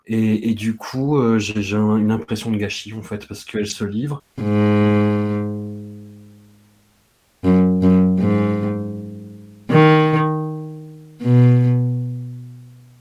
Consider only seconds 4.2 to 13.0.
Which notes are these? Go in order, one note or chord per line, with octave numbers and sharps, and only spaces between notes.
G#2
F#2
F#2
G#2
D#3
B2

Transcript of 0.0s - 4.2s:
Et, et du coup, euh, j'ai j'ai un- une impression de gâchis, en fait, parce qu'elle se livre.